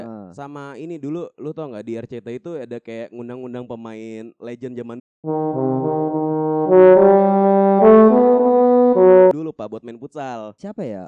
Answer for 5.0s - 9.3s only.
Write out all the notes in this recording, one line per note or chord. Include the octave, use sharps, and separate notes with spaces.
D#3
C3
D#3
D#3
F#3
G3
A3
B3
B3
F#3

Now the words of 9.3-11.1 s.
dulu Pak buat main futsal. Siapa ya?